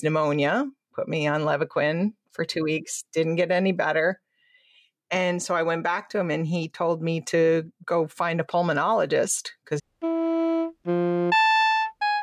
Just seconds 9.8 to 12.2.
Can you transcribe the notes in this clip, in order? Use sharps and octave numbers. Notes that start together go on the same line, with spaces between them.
E4
F3
A5
G#5